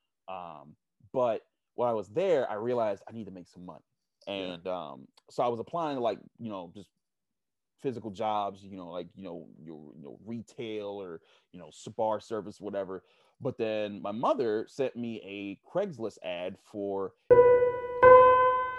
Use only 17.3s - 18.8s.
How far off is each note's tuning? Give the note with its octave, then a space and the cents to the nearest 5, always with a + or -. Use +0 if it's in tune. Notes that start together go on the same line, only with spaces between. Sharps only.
B4 -5
B4 +45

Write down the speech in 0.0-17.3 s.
Um, but when I was there, I realized I need to make some money. And um, so I was applying to like, you know, just physical jobs, you know, like, you know, your, you know, retail or, you know, bar service, whatever. But then my mother sent me a Craigslist ad for